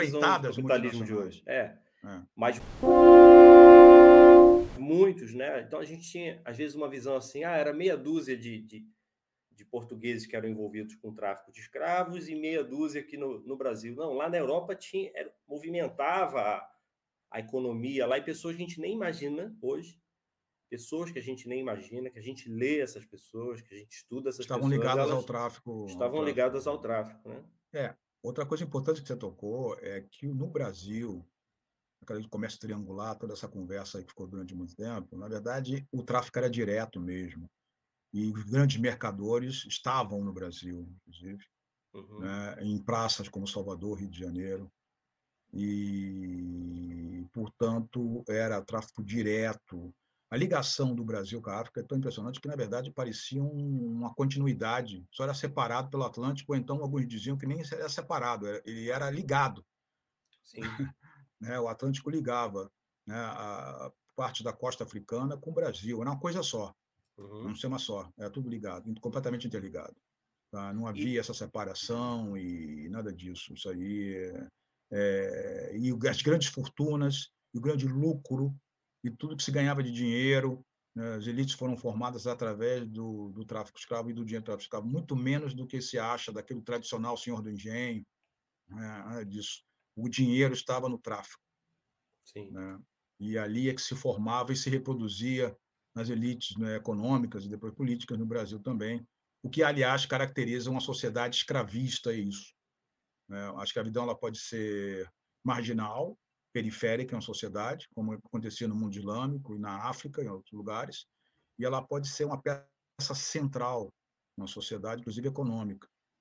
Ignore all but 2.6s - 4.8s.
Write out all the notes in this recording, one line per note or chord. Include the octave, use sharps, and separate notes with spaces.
C4 D4 F4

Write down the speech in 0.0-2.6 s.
visão do capitalismo de hoje. É, é. Mas